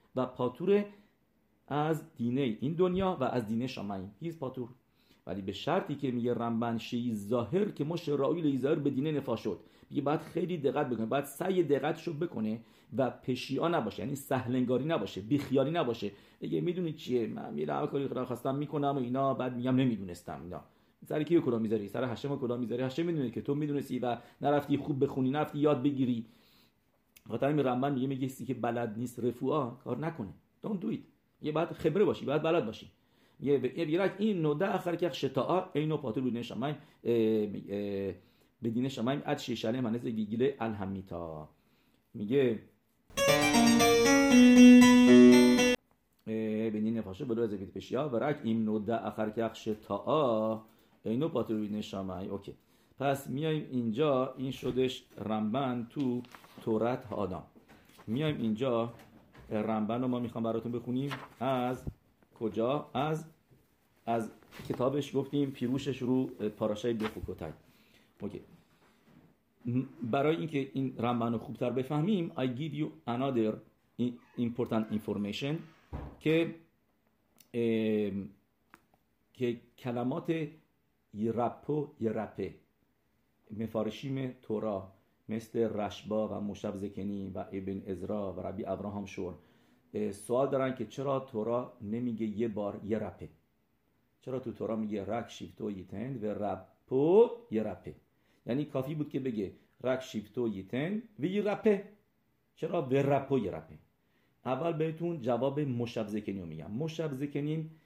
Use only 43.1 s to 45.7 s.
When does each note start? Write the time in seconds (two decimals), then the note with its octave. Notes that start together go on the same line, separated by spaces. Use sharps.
43.18 C#5
43.28 D3 D5
43.42 G5
43.54 A#3 A#5
43.67 A#5
43.80 A#3 D5
44.05 C#4
44.31 B3
44.56 B3
44.81 B3 B5
45.07 B2
45.32 D4
45.58 B3